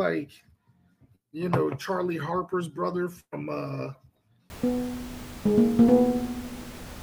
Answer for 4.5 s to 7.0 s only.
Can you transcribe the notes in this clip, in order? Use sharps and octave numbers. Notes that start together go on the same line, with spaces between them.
B3
G#3
A#3
A#3
B3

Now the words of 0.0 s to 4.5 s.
like, you know, Charlie Harper's brother from uh